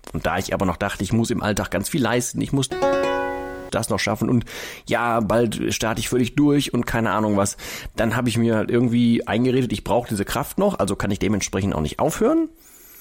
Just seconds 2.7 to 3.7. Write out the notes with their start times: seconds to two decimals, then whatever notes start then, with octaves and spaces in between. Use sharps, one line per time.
2.71 F#4
2.82 C#4
2.93 F#4
3.03 B4